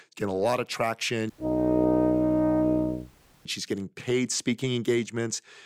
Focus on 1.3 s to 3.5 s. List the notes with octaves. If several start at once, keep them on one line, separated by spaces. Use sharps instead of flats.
B1 D#4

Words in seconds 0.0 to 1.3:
getting a lot of traction.